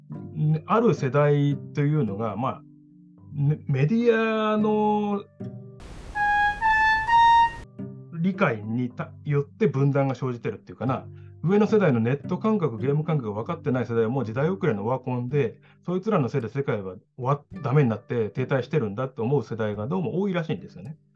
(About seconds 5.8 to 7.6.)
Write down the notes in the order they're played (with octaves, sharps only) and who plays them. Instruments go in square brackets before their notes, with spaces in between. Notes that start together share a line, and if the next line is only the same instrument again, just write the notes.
[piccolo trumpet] G#5
A5
A#5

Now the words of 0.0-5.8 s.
ある世代というのが、まあ、メディアの